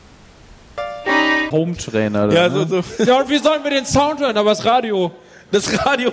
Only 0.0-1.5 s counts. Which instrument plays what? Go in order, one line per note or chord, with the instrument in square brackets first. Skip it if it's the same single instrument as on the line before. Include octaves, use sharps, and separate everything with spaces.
[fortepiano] D5 F5
[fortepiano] C#4 G4 [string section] D#4 [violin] D5 B5 [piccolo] A#6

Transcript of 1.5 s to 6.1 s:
Home-Trainer. ja, ne? so, so. Ja, und wie sollen wir den Sound hören? Aber das Radio. Das Radio,